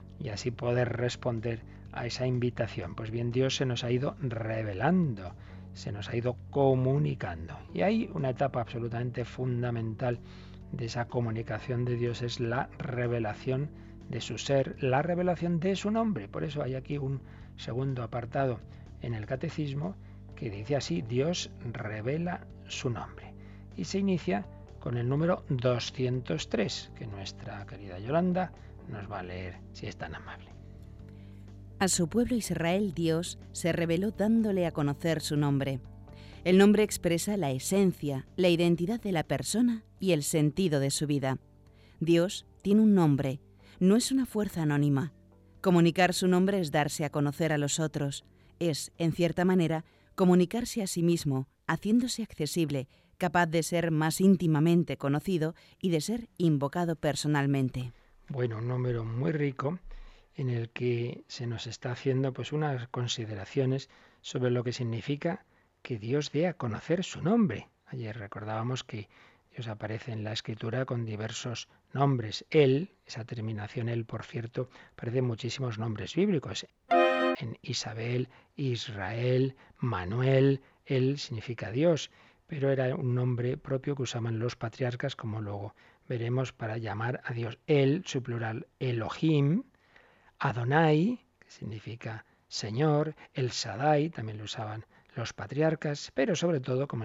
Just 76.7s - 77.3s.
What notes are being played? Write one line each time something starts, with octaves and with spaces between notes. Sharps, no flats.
C4 F4 D#5 F5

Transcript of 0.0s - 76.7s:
y así poder responder a esa invitación. Pues bien, Dios se nos ha ido revelando, se nos ha ido comunicando. Y hay una etapa absolutamente fundamental de esa comunicación de Dios, es la revelación de su ser, la revelación de su nombre. Por eso hay aquí un segundo apartado en el catecismo que dice así, Dios revela su nombre. Y se inicia con el número 203, que nuestra querida Yolanda nos va a leer si es tan amable. A su pueblo Israel Dios se reveló dándole a conocer su nombre. El nombre expresa la esencia, la identidad de la persona y el sentido de su vida. Dios tiene un nombre, no es una fuerza anónima. Comunicar su nombre es darse a conocer a los otros, es, en cierta manera, comunicarse a sí mismo, haciéndose accesible, capaz de ser más íntimamente conocido y de ser invocado personalmente. Bueno, un número muy rico en el que se nos está haciendo pues unas consideraciones sobre lo que significa que Dios dé a conocer su nombre. Ayer recordábamos que Dios aparece en la escritura con diversos nombres. Él, esa terminación él, por cierto, aparece muchísimos nombres bíblicos.